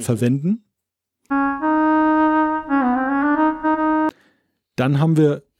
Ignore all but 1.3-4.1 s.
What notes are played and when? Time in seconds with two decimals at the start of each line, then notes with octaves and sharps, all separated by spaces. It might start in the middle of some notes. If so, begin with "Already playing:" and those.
Already playing: C#4
1.62 D#4
2.69 C#4
2.83 B3
2.96 C4
3.09 C#4
3.23 D4
3.36 D#4
3.63 D#4
3.76 D#4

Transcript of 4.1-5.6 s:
Dann haben wir